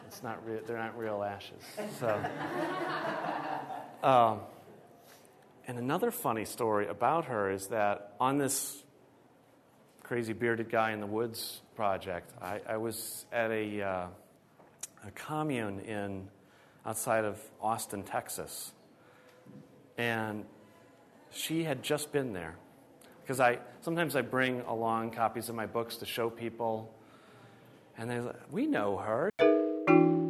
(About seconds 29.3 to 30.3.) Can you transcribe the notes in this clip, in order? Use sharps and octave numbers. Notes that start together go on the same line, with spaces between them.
D#4 G#4 A#4 B4 E5
E3 D4 E4 F#4 G5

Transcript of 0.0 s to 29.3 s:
It's not. Re- they're not real ashes." So. Um, and another funny story about her is that on this crazy bearded guy in the woods project, I, I was at a, uh, a commune in outside of Austin, Texas, and she had just been there because I sometimes I bring along copies of my books to show people, and they're like, we know her.